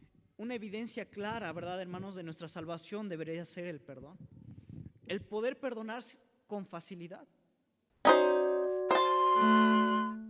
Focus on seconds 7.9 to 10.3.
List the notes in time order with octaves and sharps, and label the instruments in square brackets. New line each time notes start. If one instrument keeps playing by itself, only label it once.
[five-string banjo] C#4 D#4 C5 [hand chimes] F#4 D5
[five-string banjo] C5 A5 [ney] C6
[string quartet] A3 F#6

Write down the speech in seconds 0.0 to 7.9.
una evidencia clara, ¿verdad, hermanos, de nuestra salvación debería ser el perdón. El poder perdonar con facilidad.